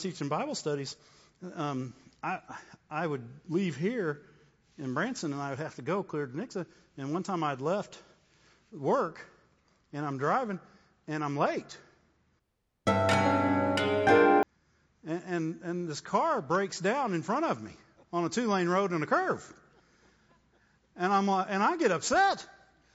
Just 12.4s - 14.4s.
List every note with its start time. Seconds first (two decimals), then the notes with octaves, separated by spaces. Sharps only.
12.87 G2 E5
13.09 B2 A#4 G#5
13.26 C#4
13.77 G#3
14.07 D4 F4 A#4 G5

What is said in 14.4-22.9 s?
And, and, and this car breaks down in front of me on a two lane road and a curve. And I'm uh, and I get upset.